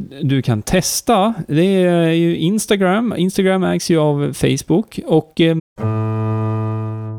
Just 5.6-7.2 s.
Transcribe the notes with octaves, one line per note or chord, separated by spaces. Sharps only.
A2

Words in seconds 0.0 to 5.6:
du kan testa, det är ju Instagram. Instagram ägs ju av Facebook och